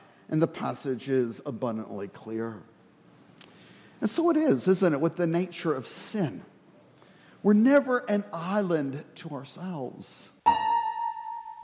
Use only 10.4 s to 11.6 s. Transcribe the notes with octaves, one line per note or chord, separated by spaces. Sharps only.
A5 A#5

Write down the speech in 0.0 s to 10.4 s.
And the passage is abundantly clear. And so it is, isn't it, with the nature of sin? We're never an island to ourselves.